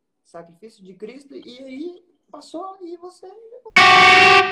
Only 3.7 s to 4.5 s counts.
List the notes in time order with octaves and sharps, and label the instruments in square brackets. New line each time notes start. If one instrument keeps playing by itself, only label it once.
[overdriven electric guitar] F#4 G4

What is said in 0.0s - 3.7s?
sacrifício de Cristo, e aí passou e você